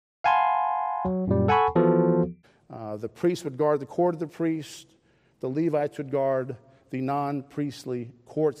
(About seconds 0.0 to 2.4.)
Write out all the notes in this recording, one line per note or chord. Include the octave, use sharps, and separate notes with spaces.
F5 F#5 G#5 A5 B5 C6
F#3
F#2 A#2 G3
A4 F#5 G#5 A5 B5 C#6
E3 F3 B3 F#4 A4